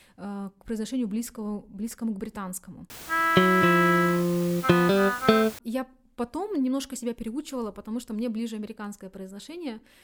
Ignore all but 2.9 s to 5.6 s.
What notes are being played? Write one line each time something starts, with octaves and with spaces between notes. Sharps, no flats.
E4
F#3
F3
C4
F3 B3
G3
B3
C4
A3